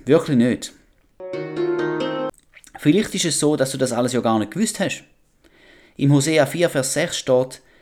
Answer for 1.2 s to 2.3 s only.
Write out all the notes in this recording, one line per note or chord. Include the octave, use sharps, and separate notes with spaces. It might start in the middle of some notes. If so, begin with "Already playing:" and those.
Already playing: F#3
D#3 F#4
A3 F4
D#3 D#4
A3 C4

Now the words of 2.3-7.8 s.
Vielleicht ist es so, dass du das alles ja gar nicht gewusst hast. Im Hosea 4, Vers 6 steht,